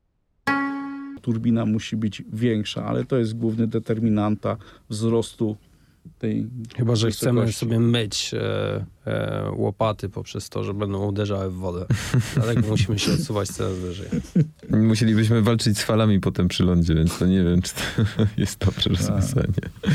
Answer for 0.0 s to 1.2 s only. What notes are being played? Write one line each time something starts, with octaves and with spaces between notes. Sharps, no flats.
C#4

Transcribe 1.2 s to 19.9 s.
turbina musi być większa, ale to jest główny determinanta wzrostu tej Chyba, że wysokości. chcemy sobie myć e, e, łopaty poprzez to, że będą uderzały w wodę. Dlatego musimy się odsuwać coraz wyżej. Musielibyśmy walczyć z falami potem przy lądzie, więc to nie wiem, czy to jest dobrze tak. rozwiązanie.